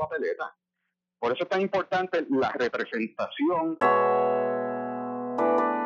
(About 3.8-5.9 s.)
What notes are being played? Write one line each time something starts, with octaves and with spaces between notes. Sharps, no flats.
B2 G#3 B3 C#5 E5
E3 A3 D4 B4 D5
B4 D5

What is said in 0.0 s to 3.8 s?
papeletas. Por eso es tan importante la representación